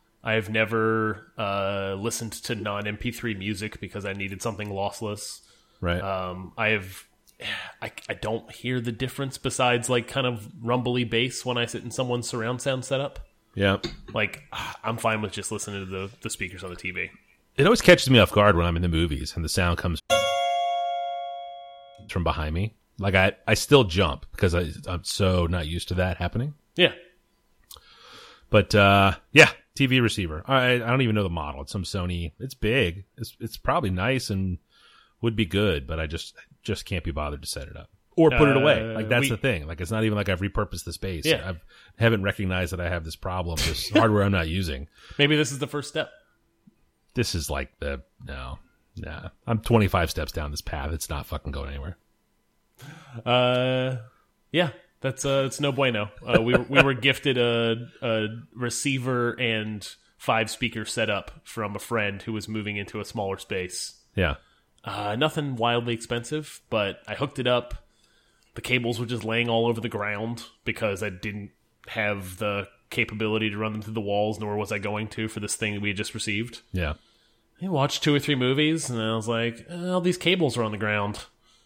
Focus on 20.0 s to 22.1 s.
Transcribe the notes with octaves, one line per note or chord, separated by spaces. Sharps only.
C#5 F5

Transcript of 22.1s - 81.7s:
from behind me. Like I, I still jump because I, I'm so not used to that happening. Yeah, But uh, yeah, TV receiver. I, I don't even know the model. It's some Sony. It's big. It's it's probably nice and would be good, but I just just can't be bothered to set it up or put it away. Uh, Like that's we- the thing. Like it's not even like I've repurposed the space. Yeah. I've haven't recognized that I have this problem. This hardware I'm not using. maybe this is the first step. This is like the no. Nah, I'm 25 steps down this path. It's not fucking going anywhere. Uh, yeah, That's uh, it's no bueno. Uh, we were, we were gifted a, a receiver and five speaker setup from a friend who was moving into a smaller space. Yeah. Uh, nothing wildly expensive, but I hooked it up. The cables were just laying all over the ground because I didn't have the capability to run them through the walls, nor was I going to for this thing that we had just received. Yeah. I watched two or three movies, and I was like, oh, all these cables are on the ground.